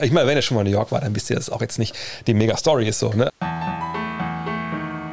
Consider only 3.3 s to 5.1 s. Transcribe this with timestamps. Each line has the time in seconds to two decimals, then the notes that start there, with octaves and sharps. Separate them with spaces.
3.42 E2 A5
3.61 A5
3.67 E2
3.81 B5
3.94 A3
4.20 E2
4.46 A3
4.72 D#3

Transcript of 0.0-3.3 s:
Ich meine, wenn ihr schon mal in New York war, dann wisst ihr, dass auch jetzt nicht die Mega-Story ist so, ne?